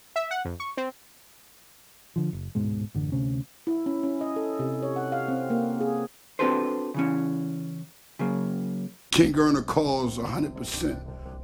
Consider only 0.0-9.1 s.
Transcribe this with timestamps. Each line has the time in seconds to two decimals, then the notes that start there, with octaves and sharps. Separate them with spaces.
0.16 E5
0.31 F#5
0.45 F2
0.60 C#6
0.77 C4
2.16 D3 F3
2.33 F#1
2.55 D1 G#2 B2 G#3
2.94 A1 F#2 D3
3.12 D2 C3 C#4
3.67 E4
3.86 C#4
4.03 C#4
4.21 D#5
4.36 A4
4.59 C3
4.83 C#5
4.96 F#5
5.12 F5
5.28 C4
5.50 A#3
5.81 G#4
6.39 C4 D4 F#4 A4 B4 C5
6.94 C#3 E3 C#4
8.19 C#3 F#3 A#3